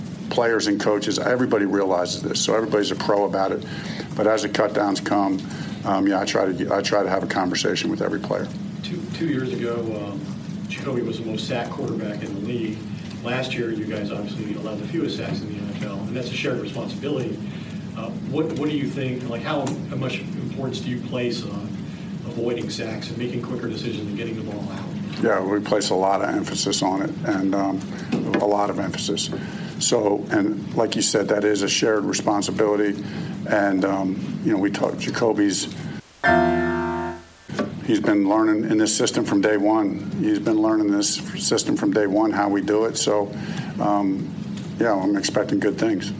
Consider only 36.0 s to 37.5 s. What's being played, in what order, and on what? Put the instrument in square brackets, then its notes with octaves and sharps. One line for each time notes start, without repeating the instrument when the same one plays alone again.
[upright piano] E2 F3 E5 F5 G6 A6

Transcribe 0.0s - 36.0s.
players and coaches, everybody realizes this, so everybody's a pro about it. But as the cutdowns come, um, yeah, I try to I try to have a conversation with every player. Two two years ago, um, Jacoby was the most sacked quarterback in the league. Last year, you guys obviously allowed the fewest sacks in the NFL, and that's a shared responsibility. Uh, what, what do you think, like how much importance do you place on avoiding sacks and making quicker decisions and getting the ball out? Yeah, we place a lot of emphasis on it and um, a lot of emphasis. So, and like you said, that is a shared responsibility. And, um, you know, we talked, Jacoby's,